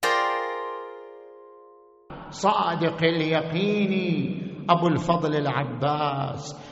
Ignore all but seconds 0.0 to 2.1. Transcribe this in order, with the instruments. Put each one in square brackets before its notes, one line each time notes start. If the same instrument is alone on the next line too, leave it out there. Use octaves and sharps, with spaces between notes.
[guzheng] F4 G#4 A#4 C5 D5 G5